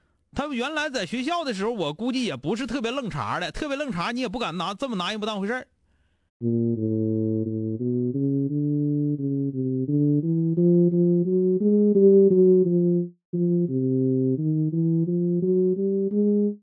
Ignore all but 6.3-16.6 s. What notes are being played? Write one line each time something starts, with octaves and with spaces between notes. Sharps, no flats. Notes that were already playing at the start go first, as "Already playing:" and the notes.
A#2
A2
A2
B2
C#3
D3
C#3
C3
D3
E3
F3
F3
F#3
G#3
G3
F#3
F3
F3
C3
D#3
E3
F3
F#3
G3
G#3